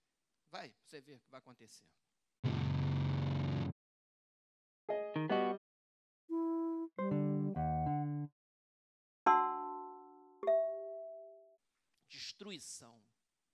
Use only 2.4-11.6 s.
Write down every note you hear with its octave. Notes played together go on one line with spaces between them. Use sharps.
C#2 F#2
G#4 D#5
D#3
G3 B3 F#4 D#5
E4
G3 C5
D3
D#2 F#5
D3
D4 F#4 F#5 A5 C6 E6
G4 E5